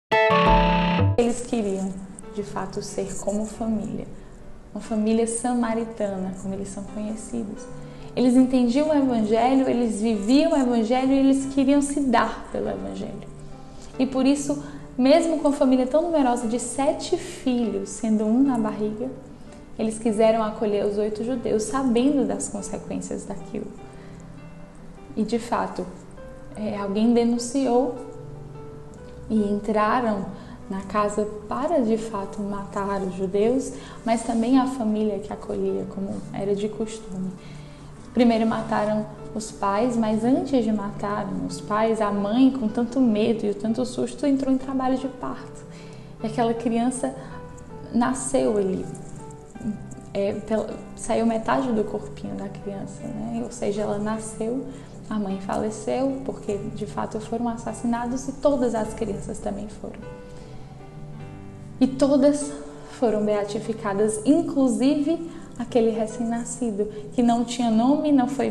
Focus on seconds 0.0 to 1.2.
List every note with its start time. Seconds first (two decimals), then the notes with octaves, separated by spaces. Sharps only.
0.12 A4 E5
0.30 F3 G#3 D5 C#6
0.46 F1 E4 A5
0.99 G2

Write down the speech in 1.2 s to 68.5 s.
eles queriam de fato ser como família, uma família samaritana, como eles são conhecidos. Eles entendiam o Evangelho, eles viviam o Evangelho e eles queriam se dar pelo Evangelho. E por isso, mesmo com a família tão numerosa de sete filhos, sendo um na barriga, eles quiseram acolher os oito judeus, sabendo das consequências daquilo. E de fato, é, alguém denunciou e entraram na casa para de fato matar os judeus, mas também a família que acolhia, como era de costume. Primeiro mataram os pais, mas antes de matarem os pais, a mãe, com tanto medo e tanto susto, entrou em trabalho de parto. E aquela criança nasceu ali. É, saiu metade do corpinho da criança, né? Ou seja, ela nasceu, a mãe faleceu, porque de fato foram assassinados e todas as crianças também foram. E todas foram beatificadas, inclusive aquele recém-nascido que não tinha nome, não foi